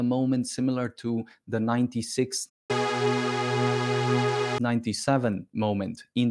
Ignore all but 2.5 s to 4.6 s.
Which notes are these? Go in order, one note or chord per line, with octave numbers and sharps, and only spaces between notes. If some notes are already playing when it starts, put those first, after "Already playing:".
B2 G#4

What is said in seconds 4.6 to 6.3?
97 moment in